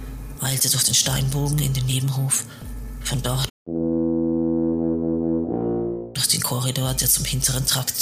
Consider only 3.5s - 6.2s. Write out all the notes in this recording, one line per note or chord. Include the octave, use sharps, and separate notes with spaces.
E2
A#1